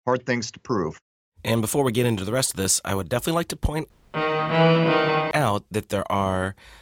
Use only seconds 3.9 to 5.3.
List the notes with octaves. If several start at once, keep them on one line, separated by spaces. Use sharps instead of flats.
D#3
E3
D#3